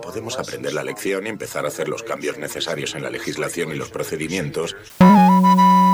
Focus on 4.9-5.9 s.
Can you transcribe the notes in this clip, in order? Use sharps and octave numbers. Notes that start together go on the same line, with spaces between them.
F#3 B5
G#3
F#3 G#5
B5
B5
B5